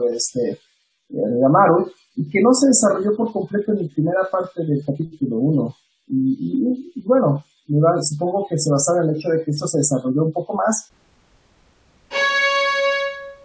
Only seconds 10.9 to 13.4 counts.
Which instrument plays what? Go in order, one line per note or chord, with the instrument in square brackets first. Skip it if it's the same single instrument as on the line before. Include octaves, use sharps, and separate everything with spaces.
[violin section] C#5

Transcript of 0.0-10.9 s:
de este de Amaru, y que no se desarrolló por completo en la primera parte del capítulo 1. Y, bueno, supongo que se basaba en el hecho de que esto se desarrolló un poco más